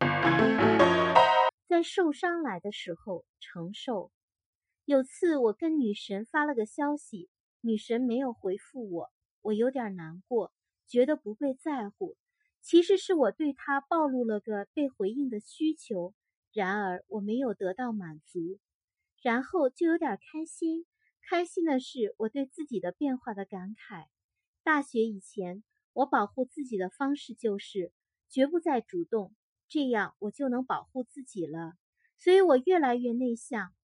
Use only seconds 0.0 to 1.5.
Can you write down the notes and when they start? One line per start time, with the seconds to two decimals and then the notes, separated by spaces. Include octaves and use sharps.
0.01 G1
0.23 C#2 E3 G#6
0.39 A3 C4
0.58 A1 F#3 A3
0.79 F#2 F3 C#5 D#5
1.15 C5 D#5 E5 F#5 A#5 B5